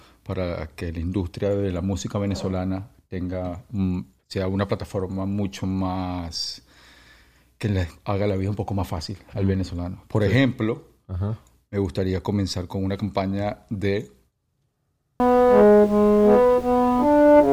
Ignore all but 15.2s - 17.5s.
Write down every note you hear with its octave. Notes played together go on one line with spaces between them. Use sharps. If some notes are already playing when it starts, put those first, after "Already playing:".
Already playing: B3
G#3
G#3
B3
B3
D4
C#3